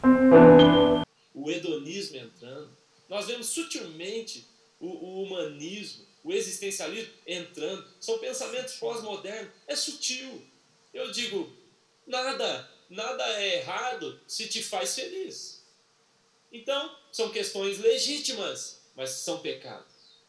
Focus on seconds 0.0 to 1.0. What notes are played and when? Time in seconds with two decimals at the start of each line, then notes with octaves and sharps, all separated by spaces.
0.04 C4
0.31 E3 B3 D4
0.59 G7